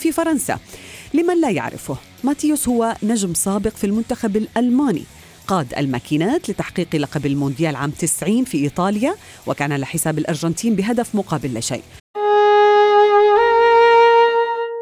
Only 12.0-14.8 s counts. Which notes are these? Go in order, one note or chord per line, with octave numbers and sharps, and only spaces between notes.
G#4
A#4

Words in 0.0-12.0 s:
في فرنسا. لمن لا يعرفه ماتيوس هو نجم سابق في المنتخب الألماني. قاد الماكينات لتحقيق لقب المونديال عام 90 في إيطاليا وكان على حساب الأرجنتين بهدف مقابل لا شيء.